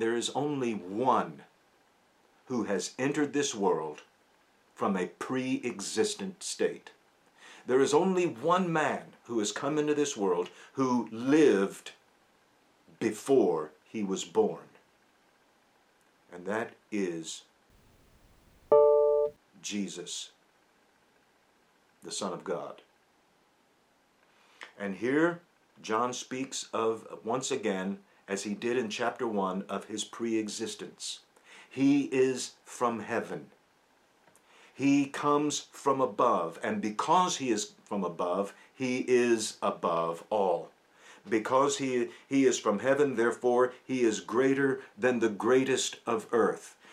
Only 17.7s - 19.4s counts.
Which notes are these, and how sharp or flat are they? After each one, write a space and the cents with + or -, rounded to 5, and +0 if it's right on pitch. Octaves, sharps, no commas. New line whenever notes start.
A4 +0 D5 +0